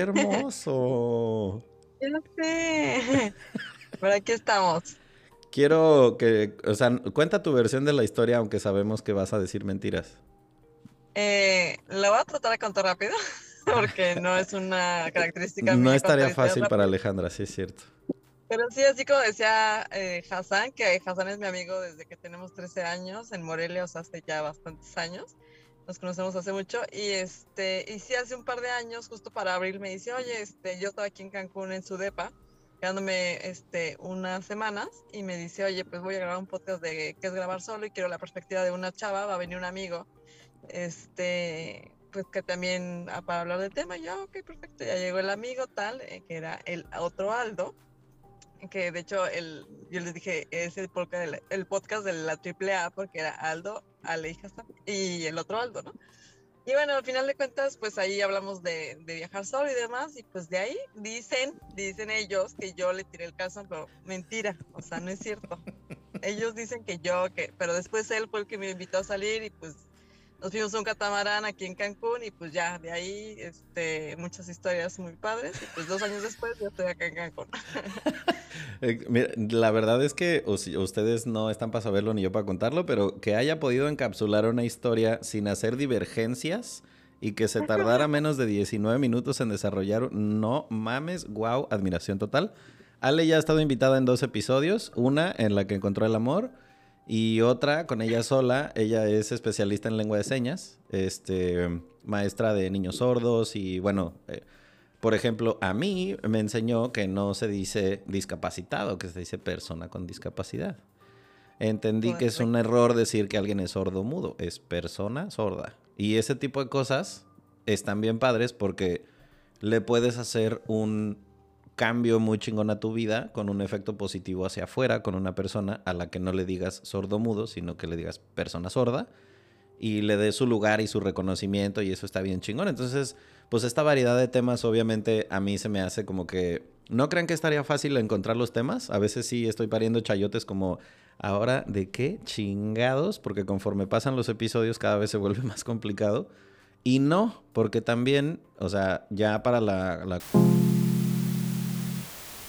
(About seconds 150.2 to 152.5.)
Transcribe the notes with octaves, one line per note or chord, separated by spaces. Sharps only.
C3 F3 G#3